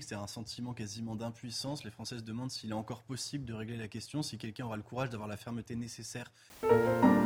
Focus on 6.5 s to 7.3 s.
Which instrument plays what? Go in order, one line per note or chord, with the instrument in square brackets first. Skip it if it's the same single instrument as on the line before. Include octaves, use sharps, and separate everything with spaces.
[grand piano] A4
A#2 A#4
C5
G3 A#3 D4 A#5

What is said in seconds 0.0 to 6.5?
C'est un sentiment quasiment d'impuissance. Les Français se demandent s'il est encore possible de régler la question, si quelqu'un aura le courage d'avoir la fermeté nécessaire